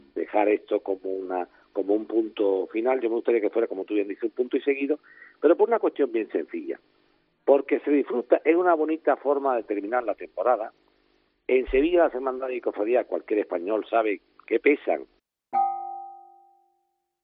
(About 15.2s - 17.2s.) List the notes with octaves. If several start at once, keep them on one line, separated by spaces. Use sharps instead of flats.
F4 F#5 G5 D#6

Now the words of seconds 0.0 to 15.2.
dejar esto como una un punto final. Yo me gustaría que fuera, como tú bien dices, un punto y seguido, pero por una cuestión bien sencilla. Porque se disfruta, es una bonita forma de terminar la temporada. En Sevilla las hermandades y cofradías, cualquier español sabe que pesan